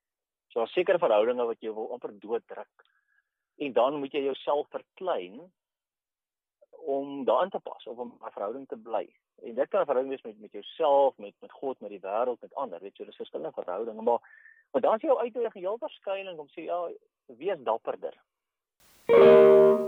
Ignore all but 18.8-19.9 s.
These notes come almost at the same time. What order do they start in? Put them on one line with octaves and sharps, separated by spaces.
A#4 C#5 G4 D#5 A#3